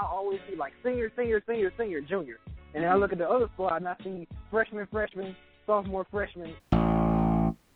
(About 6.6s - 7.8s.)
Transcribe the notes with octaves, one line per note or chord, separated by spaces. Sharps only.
A1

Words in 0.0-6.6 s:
always see like senior, senior, senior, senior, junior, and then I look at the other squad and I see freshman, freshman, sophomore, freshman,